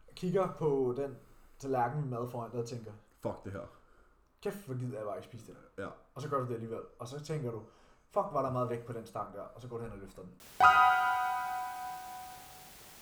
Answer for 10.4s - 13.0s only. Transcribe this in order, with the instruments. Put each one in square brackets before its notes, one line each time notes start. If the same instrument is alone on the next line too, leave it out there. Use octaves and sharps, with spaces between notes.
[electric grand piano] F#5 G5 B5 D#6 F6